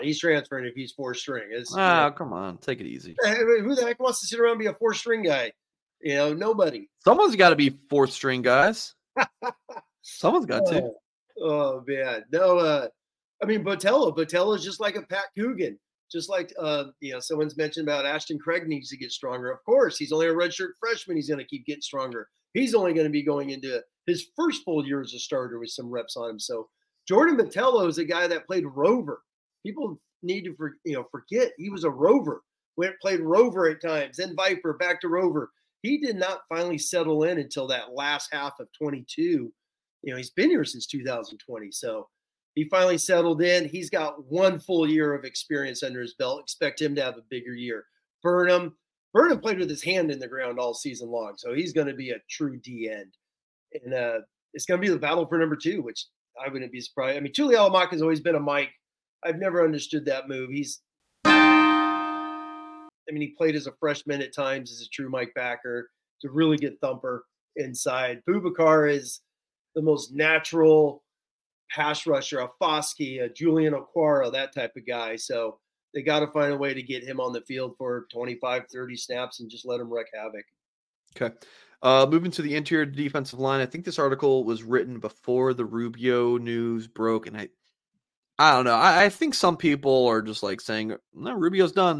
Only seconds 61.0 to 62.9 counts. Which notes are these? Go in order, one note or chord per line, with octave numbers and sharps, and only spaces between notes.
D#4 F4 G5 A5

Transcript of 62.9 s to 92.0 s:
I mean, he played as a freshman at times as a true Mike backer. He's a really good thumper inside. Boubacar is the most natural pass rusher, a Foskey, a Julian Okwara, that type of guy. So they got to find a way to get him on the field for 25, 30 snaps and just let him wreak havoc. Okay. Uh, moving to the interior defensive line, I think this article was written before the Rubio news broke, and I, I don't know. I, I think some people are just like saying, "No, Rubio's done.